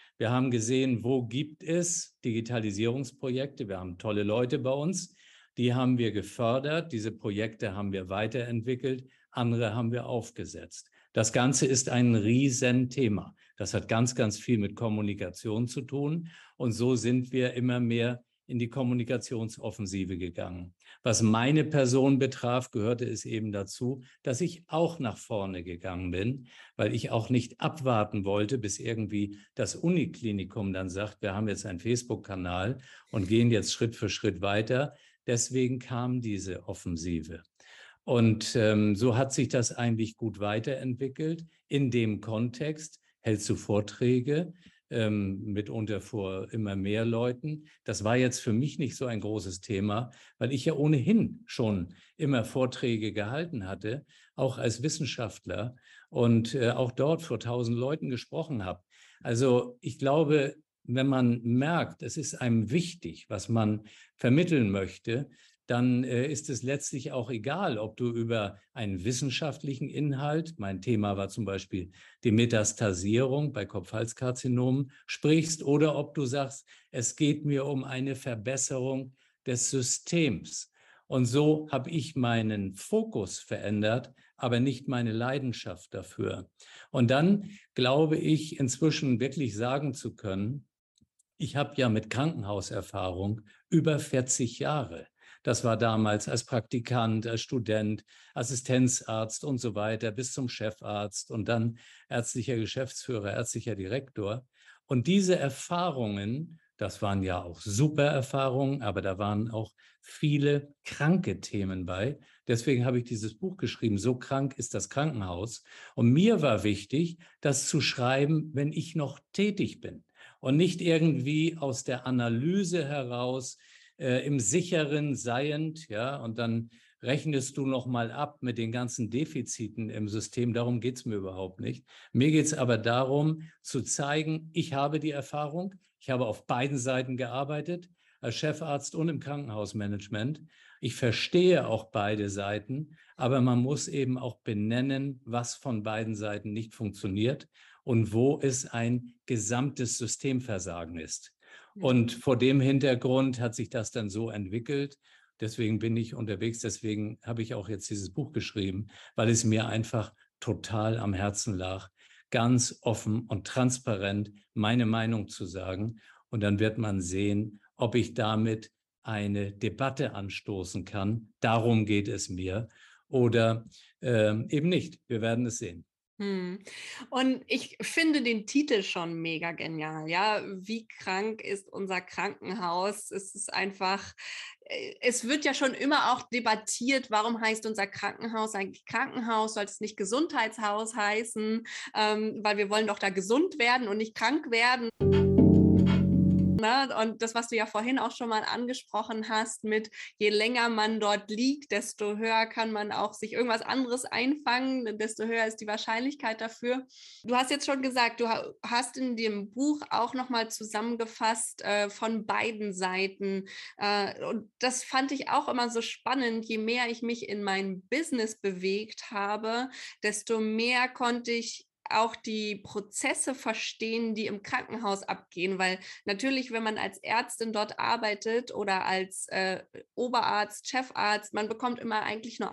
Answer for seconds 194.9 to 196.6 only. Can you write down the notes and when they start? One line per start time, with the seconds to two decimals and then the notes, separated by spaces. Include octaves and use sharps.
195.00 F#1 G4
195.38 F#2 D#3 F#3 A3
195.75 F#1
196.12 F#2 D#3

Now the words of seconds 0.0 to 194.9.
Wir haben gesehen, wo gibt es Digitalisierungsprojekte. Wir haben tolle Leute bei uns. Die haben wir gefördert. Diese Projekte haben wir weiterentwickelt. Andere haben wir aufgesetzt. Das Ganze ist ein Riesenthema. Das hat ganz, ganz viel mit Kommunikation zu tun. Und so sind wir immer mehr in die Kommunikationsoffensive gegangen. Was meine Person betraf, gehörte es eben dazu, dass ich auch nach vorne gegangen bin, weil ich auch nicht abwarten wollte, bis irgendwie das Uniklinikum dann sagt, wir haben jetzt einen Facebook-Kanal und gehen jetzt Schritt für Schritt weiter. Deswegen kam diese Offensive. Und ähm, so hat sich das eigentlich gut weiterentwickelt. In dem Kontext hältst du Vorträge, ähm, mitunter vor immer mehr Leuten. Das war jetzt für mich nicht so ein großes Thema, weil ich ja ohnehin schon immer Vorträge gehalten hatte, auch als Wissenschaftler und äh, auch dort vor tausend Leuten gesprochen habe. Also ich glaube, wenn man merkt, es ist einem wichtig, was man vermitteln möchte, dann äh, ist es letztlich auch egal, ob du über einen wissenschaftlichen Inhalt, mein Thema war zum Beispiel die Metastasierung bei Kopfhalskarzinomen, sprichst oder ob du sagst, es geht mir um eine Verbesserung des Systems. Und so habe ich meinen Fokus verändert, aber nicht meine Leidenschaft dafür. Und dann glaube ich inzwischen wirklich sagen zu können, ich habe ja mit Krankenhauserfahrung über 40 Jahre. Das war damals als Praktikant, als Student, Assistenzarzt und so weiter bis zum Chefarzt und dann ärztlicher Geschäftsführer, ärztlicher Direktor. Und diese Erfahrungen, das waren ja auch super Erfahrungen, aber da waren auch viele kranke Themen bei. Deswegen habe ich dieses Buch geschrieben, So krank ist das Krankenhaus. Und mir war wichtig, das zu schreiben, wenn ich noch tätig bin und nicht irgendwie aus der Analyse heraus, äh, im sicheren seiend, ja, und dann rechnest du noch mal ab mit den ganzen Defiziten im System. Darum geht's mir überhaupt nicht. Mir geht's aber darum, zu zeigen, ich habe die Erfahrung, ich habe auf beiden Seiten gearbeitet, als Chefarzt und im Krankenhausmanagement. Ich verstehe auch beide Seiten, aber man muss eben auch benennen, was von beiden Seiten nicht funktioniert und wo es ein gesamtes Systemversagen ist. Und vor dem Hintergrund hat sich das dann so entwickelt. Deswegen bin ich unterwegs. Deswegen habe ich auch jetzt dieses Buch geschrieben, weil es mir einfach total am Herzen lag, ganz offen und transparent meine Meinung zu sagen. Und dann wird man sehen, ob ich damit eine Debatte anstoßen kann. Darum geht es mir. Oder äh, eben nicht. Wir werden es sehen. Hm. Und ich finde den Titel schon mega genial. Ja, wie krank ist unser Krankenhaus? Es ist einfach, es wird ja schon immer auch debattiert, warum heißt unser Krankenhaus eigentlich Krankenhaus? Soll es nicht Gesundheitshaus heißen? Ähm, weil wir wollen doch da gesund werden und nicht krank werden.